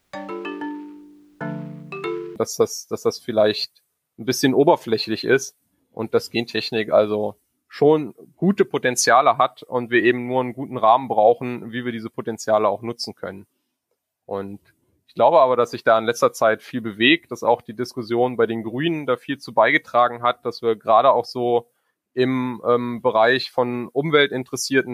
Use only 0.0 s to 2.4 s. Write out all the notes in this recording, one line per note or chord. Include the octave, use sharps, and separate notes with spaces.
G3 D4 D5 G5
F4 A4
D4 G4
D4
D3 F3 A3 D4
G4
F4 A4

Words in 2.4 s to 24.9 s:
dass das, dass das vielleicht ein bisschen oberflächlich ist und dass Gentechnik also schon gute Potenziale hat und wir eben nur einen guten Rahmen brauchen, wie wir diese Potenziale auch nutzen können. Und ich glaube aber, dass sich da in letzter Zeit viel bewegt, dass auch die Diskussion bei den Grünen da viel zu beigetragen hat, dass wir gerade auch so im ähm, Bereich von umweltinteressierten